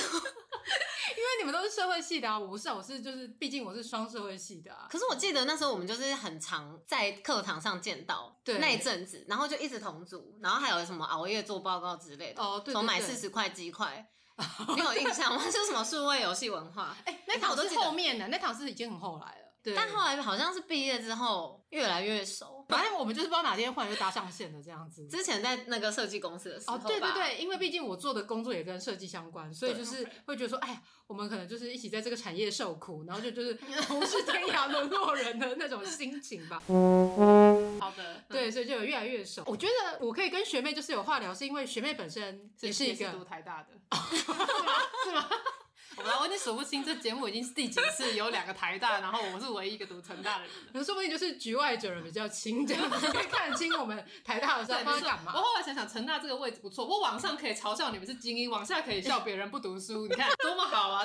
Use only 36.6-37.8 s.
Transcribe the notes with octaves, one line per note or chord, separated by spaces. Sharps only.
F#3
G#3